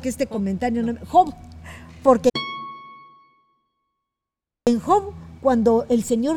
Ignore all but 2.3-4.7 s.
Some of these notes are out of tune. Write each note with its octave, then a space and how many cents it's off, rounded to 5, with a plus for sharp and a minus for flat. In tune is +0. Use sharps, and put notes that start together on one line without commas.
C#6 -5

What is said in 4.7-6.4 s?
en Job, cuando el Señor